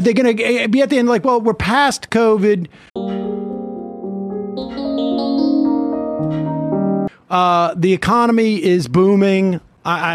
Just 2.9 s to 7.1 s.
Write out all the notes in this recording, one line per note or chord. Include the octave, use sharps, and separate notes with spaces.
G3 A#3
G#4
C4
F4
G3
G#4
A#3 C4
C#4
D#5
A#3
F4
C#4
D#4 C5
A#3
D#5
D#3
D#4
G3